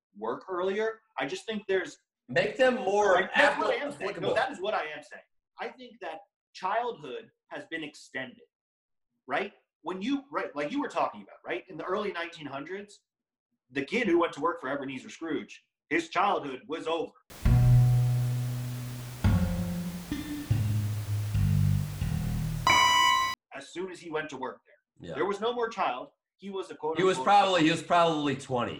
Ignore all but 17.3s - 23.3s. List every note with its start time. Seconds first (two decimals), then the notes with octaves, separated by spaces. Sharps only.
17.45 B2
19.24 F3 F#3
20.12 D4
20.50 G#2
21.34 G1
22.01 D#1
22.67 B5 C6 C#7